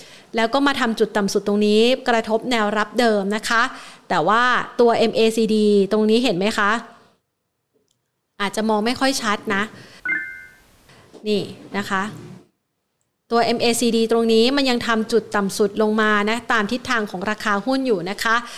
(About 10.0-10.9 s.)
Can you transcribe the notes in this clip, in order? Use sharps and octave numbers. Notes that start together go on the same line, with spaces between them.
F#6 G6 A6 C7